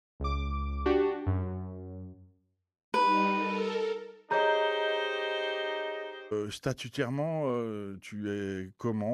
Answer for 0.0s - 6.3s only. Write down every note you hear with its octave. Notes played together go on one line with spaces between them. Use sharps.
C#2 D6
D4 F#4 G4
F#2
G3 D#4 B4
A4 A#4
D#4 G4 G#4 C5 C#5 D#5 A#5 G6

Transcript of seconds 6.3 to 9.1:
statutairement, tu es comment?